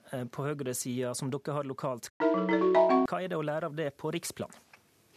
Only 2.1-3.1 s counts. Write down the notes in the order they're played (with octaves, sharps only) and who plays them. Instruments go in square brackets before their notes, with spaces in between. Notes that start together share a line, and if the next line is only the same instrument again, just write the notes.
[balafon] D#4 E4 A#4 E5 B5
F#3 A4
E4 A4 D5
F#4
D#5 E5 G#5 A#5 B5
C4 F#4 F#5 C#6